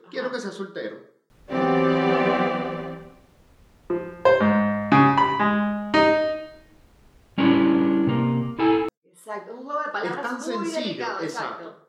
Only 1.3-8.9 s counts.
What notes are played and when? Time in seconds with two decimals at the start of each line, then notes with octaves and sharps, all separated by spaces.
1.49 E3 F#3 B3 C4 G4 D5
3.90 F3
4.25 C5
4.40 G#2
4.92 C#3
5.17 B5
5.39 G#3
5.94 D#4
7.38 G3 C#4 D4 E4 B4
8.07 C3 A#3
8.59 E4 A4 G#5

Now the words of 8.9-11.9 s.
Exacto, un juego de palabras es tan sencillo, exacto.